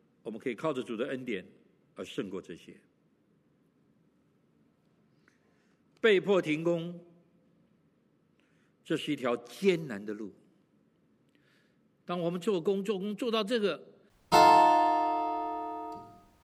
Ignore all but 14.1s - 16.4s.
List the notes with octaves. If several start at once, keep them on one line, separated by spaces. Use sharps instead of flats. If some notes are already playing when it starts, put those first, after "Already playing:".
D#4 F4 A4 F#5 A5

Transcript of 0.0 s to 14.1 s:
我们可以靠着主的恩典而胜过这些。被迫停工，这是一条艰难的路。当我们做工做工做到这个，